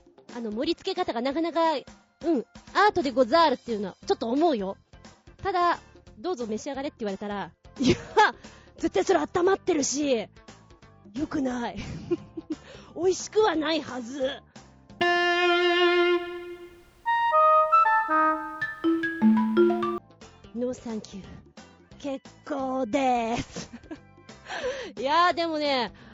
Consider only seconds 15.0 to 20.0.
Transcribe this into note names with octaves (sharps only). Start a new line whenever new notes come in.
F4
A#5
D#5
E6
A5
D#4
A6
E4
G#6
A3
B5
F4
F5
D6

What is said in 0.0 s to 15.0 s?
あの、盛り付け方がなかなか、うん、アートでござるっていうのは、ちょっと思うよ。ただ、どうぞ召し上がれって言われたら、いや、絶対それ温まってるし、よくない。美味しくはないはず。